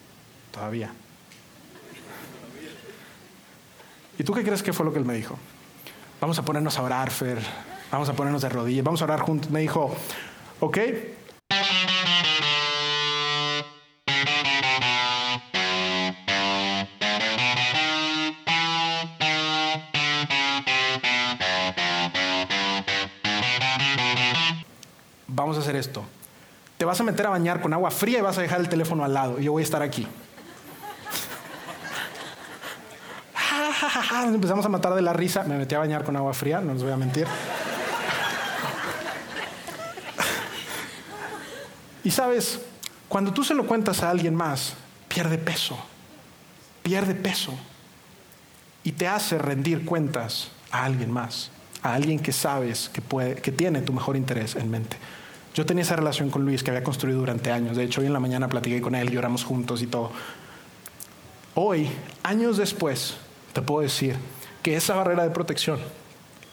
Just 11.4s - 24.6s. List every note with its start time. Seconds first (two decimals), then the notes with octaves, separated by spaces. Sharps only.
11.51 G3
11.63 G3
11.69 F#3
11.88 F#3
12.06 F3
12.24 D#3
12.42 D3
14.08 C#3
14.27 D3
14.45 C#3
14.63 C3
14.82 B2
15.55 F#2
16.28 G2
17.02 G#2
17.20 A2
17.38 B2
17.57 B2
17.75 D#3
18.49 E3
19.22 D#3
19.95 D3
20.31 C#3
20.68 C3
21.05 B2
21.42 F#2
21.78 F2
22.15 F#2
22.51 G2
22.88 G2
23.25 G#2
23.42 B2
23.61 C3
23.80 C#3
23.98 B2
24.17 B2
24.35 E3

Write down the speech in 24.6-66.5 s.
vamos a hacer esto. Te vas a meter a bañar con agua fría y vas a dejar el teléfono al lado. Y yo voy a estar aquí. Nos empezamos a matar de la risa. Me metí a bañar con agua fría, no les voy a mentir. Y sabes, cuando tú se lo cuentas a alguien más, pierde peso pierde peso y te hace rendir cuentas a alguien más, a alguien que sabes que, que tiene tu mejor interés en mente. Yo tenía esa relación con Luis que había construido durante años. De hecho, hoy en la mañana platiqué con él, lloramos juntos y todo. Hoy, años después, te puedo decir que esa barrera de protección